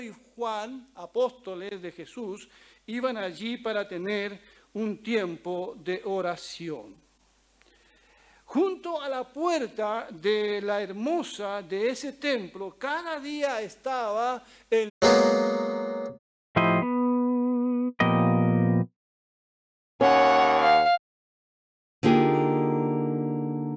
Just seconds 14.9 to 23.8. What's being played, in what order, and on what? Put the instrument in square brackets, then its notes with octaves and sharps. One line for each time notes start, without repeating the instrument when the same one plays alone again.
[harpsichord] F#3 G#3 A#3 B3
[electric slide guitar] A2 F3 E4 G4 C5 D#5
B3
A#2 F3 B3 G4 A#4 D#5
[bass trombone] D#2 [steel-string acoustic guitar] C#4 [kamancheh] C#5 F#5
[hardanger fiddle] F5
[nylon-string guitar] D3 A#3 D#4 F4 G4 G#4